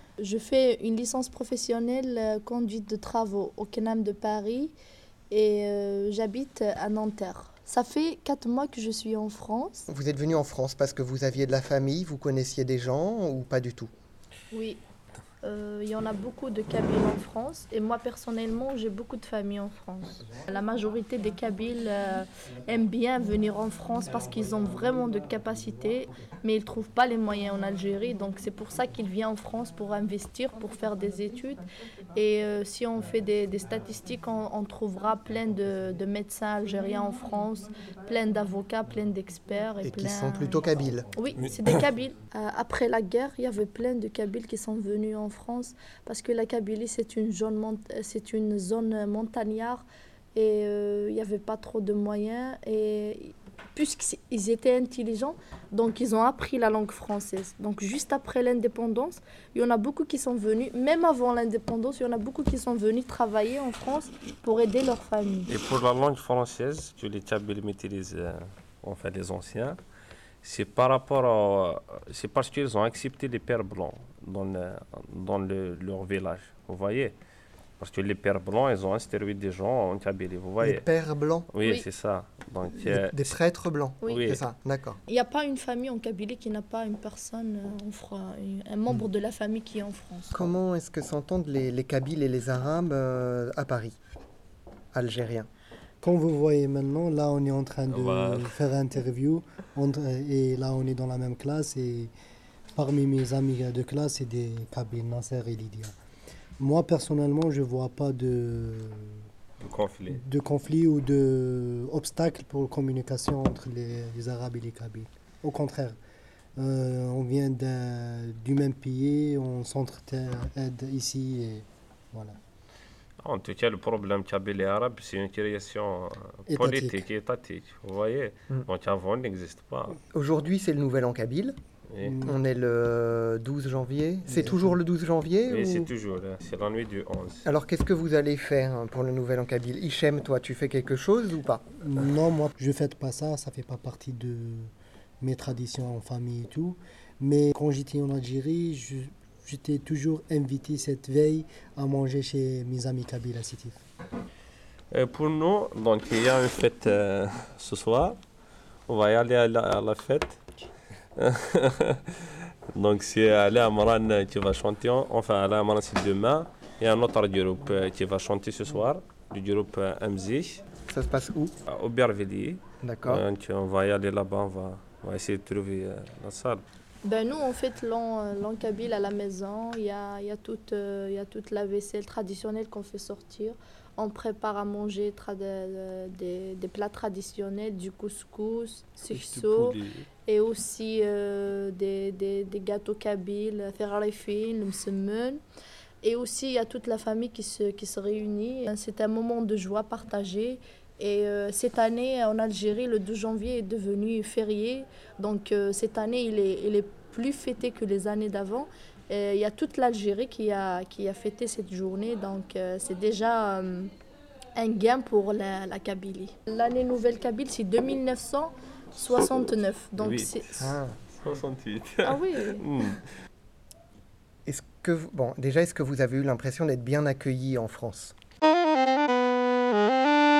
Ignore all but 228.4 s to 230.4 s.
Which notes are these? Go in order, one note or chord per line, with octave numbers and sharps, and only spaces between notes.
D#4
F4
D#4
C4
C4
D4
B3
G#3
C4
D4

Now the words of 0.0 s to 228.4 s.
Je fais une licence professionnelle euh, conduite de travaux au CNAM de Paris et j'habite à Nanterre. Ça fait quatre mois que je suis en France. Vous êtes venu en France parce que vous aviez de la famille, vous connaissiez des gens ou pas du tout? Oui, euh, il y en a beaucoup de Kabyles en France et moi personnellement j'ai beaucoup de familles en France. La majorité des Kabyles euh, aiment bien venir en France parce qu'ils ont vraiment de capacités mais ils ne trouvent pas les moyens en Algérie donc c'est pour ça qu'ils viennent en France pour investir, pour faire des études et euh, si on fait des, statistiques on, trouvera plein de, médecins algériens en France, plein d'avocats, plein d'experts. Et, qui sont plutôt Kabyles. Oui, c'est des Kabyles. après la guerre il y avait plein de Kabyles qui sont venus en France parce que la Kabylie, c'est une zone, c'est une zone montagnarde et euh, il n'y avait pas trop de moyens. Et puisqu'ils étaient intelligents, donc ils ont appris la langue française. Donc juste après l'indépendance, il y en a beaucoup qui sont venus, même avant l'indépendance, il y en a beaucoup qui sont venus travailler en France pour aider leur famille. Et pour la langue française, que les Kabyles maîtrisent, euh, enfin les anciens, c'est par rapport à, c'est parce qu'ils ont accepté les pères blancs dans, dans leur village. Vous voyez? Parce que les pères blancs, ils ont instauré des gens en Kabylie, vous voyez? Les pères blancs? Oui, c'est ça. Donc, euh, des prêtres blancs Oui, c'est ça, d'accord. Il n'y a pas une famille en Kabylie qui n'a pas une personne, euh, en France, un membre de la famille qui est en France. Comment est-ce que s'entendent les, les Kabyles et les Arabes euh, à Paris, algériens Comme vous voyez maintenant, là on est en train de faire interview et là on est dans la même classe et parmi mes amis de classe, c'est des Kabyles, Nasser et Lydia. Moi, personnellement, je ne vois pas de, de conflit. de conflit ou d'obstacle pour la communication entre les, Arabes et les Kabyles. Au contraire, euh, on vient du même pays, on s'entraide ici et voilà. En tout cas, le problème kabyle et arabe, c'est une création euh, politique et étatique. Vous voyez? Mm. Donc avant, il n'existe pas. Aujourd'hui, c'est le nouvel an kabyle. On est le 12 janvier. C'est toujours le 12 janvier Oui, c'est toujours. C'est la nuit du 11. Alors, qu'est-ce que vous allez faire hein, pour le Nouvel An Kabyle? Hichem, toi, tu fais quelque chose ou pas? Non, moi, je ne fais pas ça. Ça fait pas partie de mes traditions en famille et tout. Mais quand j'étais en Algérie, j'étais toujours invité cette veille à manger chez mes amis kabyles à Sétif. Euh, pour nous, donc, il y a une fête euh, ce soir. On va y aller à la fête. Donc c'est Alain Amran qui va chanter, enfin Alain Amran c'est demain, et un autre groupe qui va chanter ce soir, du groupe MZ. Ça se passe où? Au Bervilliers. D'accord. Donc on va y aller là-bas, on va, on va essayer de trouver euh, la salle. Ben nous, on fait l'an kabyle à la maison. Il y a, y, a toute, euh, y a toute la vaisselle traditionnelle qu'on fait sortir. On prépare à manger des, des, plats traditionnels, du couscous, sikso, et aussi euh, des, des, des, gâteaux kabyles, ferrarifin, le msemen. Et aussi, il y a toute la famille qui se, qui se réunit. C'est un moment de joie partagée. Et euh, cette année, en Algérie, le 2 janvier est devenu férié. Donc euh, cette année, il est, il est plus fêté que les années d'avant. Il y a toute l'Algérie qui a, qui a fêté cette journée. Donc c'est déjà un gain pour la, la Kabylie. L'année nouvelle Kabyle, c'est 2900. 69. Donc c'est. Ah, 68. Ah oui. Hmm. Est-ce que bon, déjà, est-ce que vous avez eu l'impression d'être bien accueilli en France?